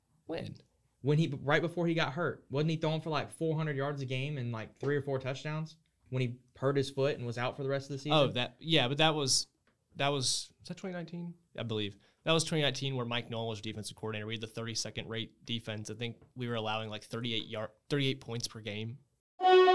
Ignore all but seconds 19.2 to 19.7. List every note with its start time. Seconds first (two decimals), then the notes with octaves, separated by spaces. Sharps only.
19.45 F#4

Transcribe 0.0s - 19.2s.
When? When he right before he got hurt, wasn't he throwing for like 400 yards a game and like three or four touchdowns when he hurt his foot and was out for the rest of the season? Oh, that yeah, but that was that was was that 2019? I believe that was 2019 where Mike Nolan was defensive coordinator. We had the 32nd rate defense. I think we were allowing like 38 yard 38 points per game